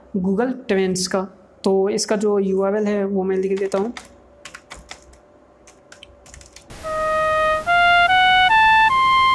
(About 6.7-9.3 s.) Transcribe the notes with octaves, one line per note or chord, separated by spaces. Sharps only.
D#5
F5
F#5
A5
C6